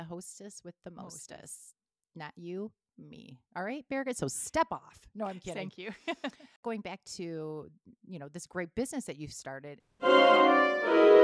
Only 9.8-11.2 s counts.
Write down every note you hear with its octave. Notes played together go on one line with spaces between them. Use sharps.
C#4 D#4 F#4 C5 F5 C6
D5
E4 F#4 G#4 A#4 B4 D#5